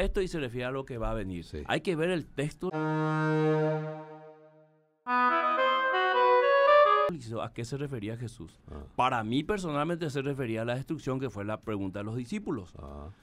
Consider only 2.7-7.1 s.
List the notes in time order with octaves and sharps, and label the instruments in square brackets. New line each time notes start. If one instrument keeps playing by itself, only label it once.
[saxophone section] D#3
[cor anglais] B3
E4
D#5
C5
F#4
B4
C#5
D5
G#4